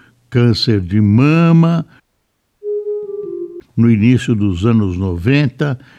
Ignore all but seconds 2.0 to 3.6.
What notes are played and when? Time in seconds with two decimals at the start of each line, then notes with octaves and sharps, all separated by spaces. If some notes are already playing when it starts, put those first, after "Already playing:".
2.63 G#4
2.84 G#4
3.04 G4
3.24 F4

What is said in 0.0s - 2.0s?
câncer de mama